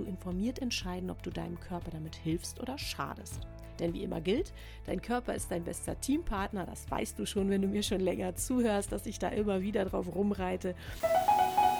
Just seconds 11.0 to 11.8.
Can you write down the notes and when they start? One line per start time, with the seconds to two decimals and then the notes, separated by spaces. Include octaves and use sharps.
11.03 E5
11.15 F#5
11.28 G#5
11.39 F#5
11.57 G#5
11.63 F#5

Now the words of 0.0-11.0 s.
informiert entscheiden, ob du deinem Körper damit hilfst oder schadest. Denn wie immer gilt, dein Körper ist dein bester Teampartner. Das weißt du schon, wenn du mir schon länger zuhörst, dass ich da immer wieder drauf rumreite.